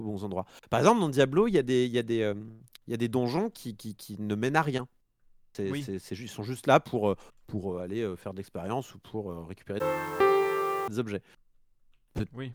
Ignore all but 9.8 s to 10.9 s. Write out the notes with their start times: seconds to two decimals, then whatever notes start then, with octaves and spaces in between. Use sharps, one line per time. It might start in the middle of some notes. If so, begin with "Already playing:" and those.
Already playing: F2 D#3 A4 C5
10.20 G4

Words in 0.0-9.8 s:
bons endroits. Par exemple, dans Diablo, il y a des, il y a des, euh, il y a des donjons qui, qui, qui ne mènent à rien. Ils sont juste là pour, euh, pour euh, aller faire de l'expérience ou pour récupérer